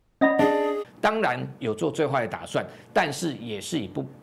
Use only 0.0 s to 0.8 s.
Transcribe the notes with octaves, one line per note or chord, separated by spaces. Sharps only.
C#4 D5 D#5 F#5 B5 A#6
D4 G#4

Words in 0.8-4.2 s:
当然有做最坏的打算，但是也是以不